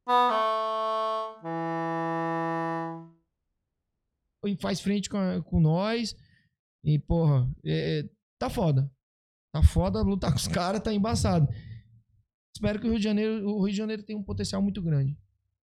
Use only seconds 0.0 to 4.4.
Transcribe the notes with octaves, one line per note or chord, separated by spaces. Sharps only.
B3
A3
E3